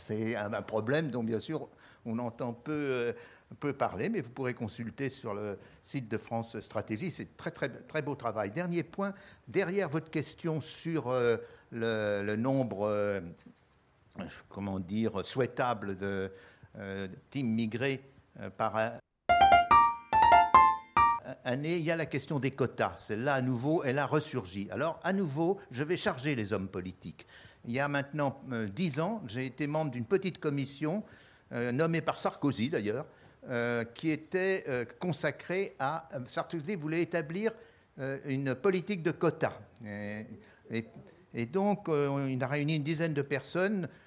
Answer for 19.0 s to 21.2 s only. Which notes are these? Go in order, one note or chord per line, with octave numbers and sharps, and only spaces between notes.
F5
G5
F5
A#5 D6
A5
A#5
F5 A5
A5 C6
A#5 D6